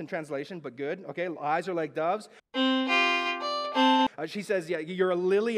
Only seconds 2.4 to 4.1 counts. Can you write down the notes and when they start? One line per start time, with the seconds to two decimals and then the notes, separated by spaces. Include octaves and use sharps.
2.54 C4
2.87 F4 G4
3.41 D5
3.74 C4 A5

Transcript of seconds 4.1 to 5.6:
Uh, she says, yeah, you're a lily